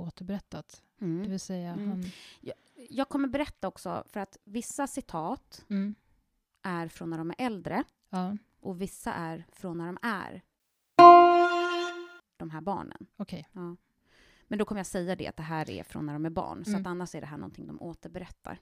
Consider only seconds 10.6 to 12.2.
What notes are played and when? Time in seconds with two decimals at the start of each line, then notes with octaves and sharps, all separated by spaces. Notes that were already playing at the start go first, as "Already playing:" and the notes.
10.99 F4